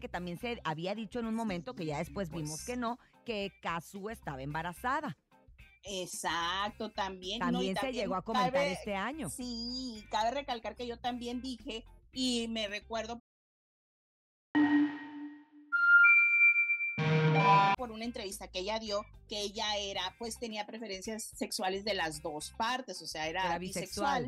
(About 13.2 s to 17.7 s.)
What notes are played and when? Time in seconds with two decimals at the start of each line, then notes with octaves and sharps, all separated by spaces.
14.55 D4
15.73 F6
16.04 D7
16.98 D#3
17.36 G5 B5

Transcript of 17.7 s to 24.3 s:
por una entrevista que ella dio que ella era, pues tenía preferencias sexuales de las dos partes, o sea, era, Era bisexual.